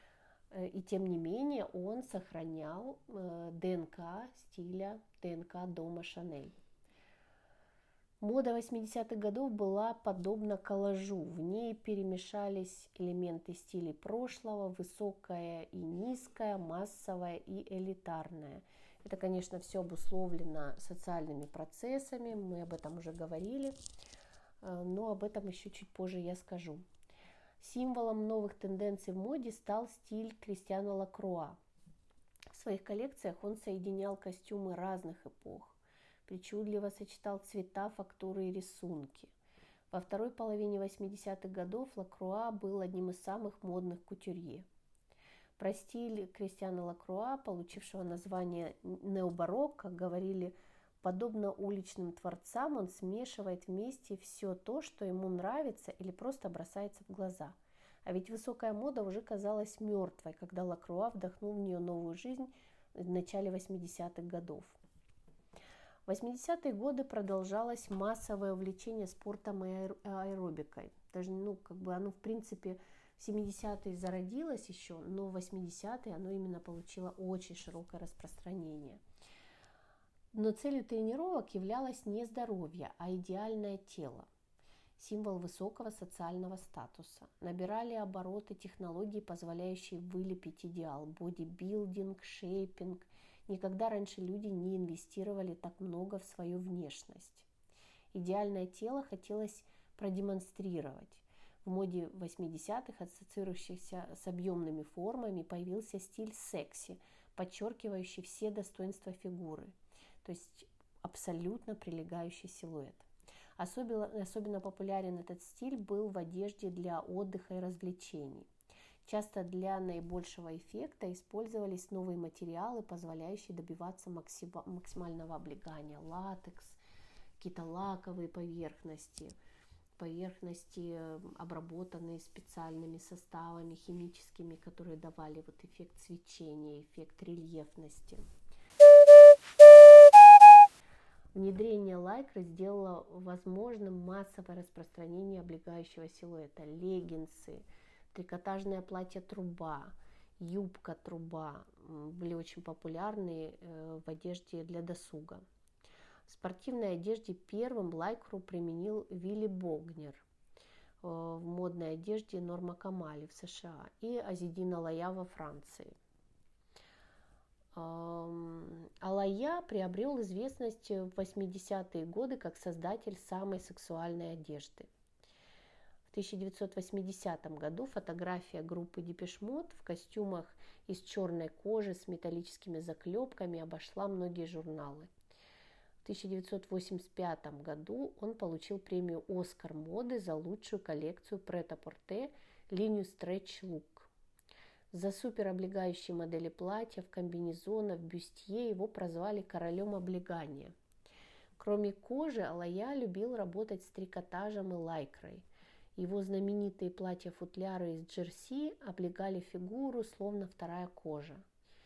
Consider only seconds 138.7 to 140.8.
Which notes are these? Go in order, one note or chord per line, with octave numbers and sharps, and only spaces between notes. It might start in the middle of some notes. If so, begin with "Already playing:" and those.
D5
D5
D5
G#5
G#5